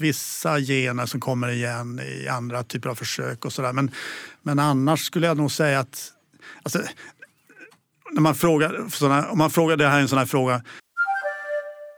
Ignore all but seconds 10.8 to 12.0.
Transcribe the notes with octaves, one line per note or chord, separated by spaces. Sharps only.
F6
G5
G6
D5